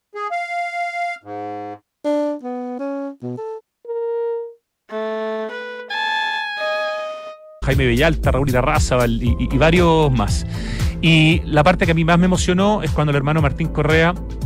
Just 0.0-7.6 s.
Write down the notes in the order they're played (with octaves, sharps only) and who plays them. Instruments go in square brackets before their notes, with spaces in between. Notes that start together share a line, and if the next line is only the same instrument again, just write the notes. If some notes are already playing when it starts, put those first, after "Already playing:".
[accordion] G#4
F5
G#2
[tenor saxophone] D4
B3
C#4
B2
A4
[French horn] A#4
[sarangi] A3
B4
[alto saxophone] G#5 [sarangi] A5
[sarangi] D#5